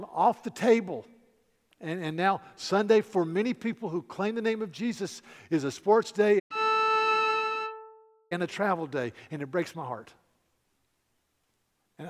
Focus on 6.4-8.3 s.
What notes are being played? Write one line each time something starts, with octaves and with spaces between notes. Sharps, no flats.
A4 E6